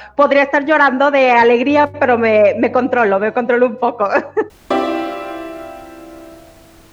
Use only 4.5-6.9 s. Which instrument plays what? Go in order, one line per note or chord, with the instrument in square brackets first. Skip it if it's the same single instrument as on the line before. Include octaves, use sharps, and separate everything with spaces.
[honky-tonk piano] C4 E4 F4 G4 D5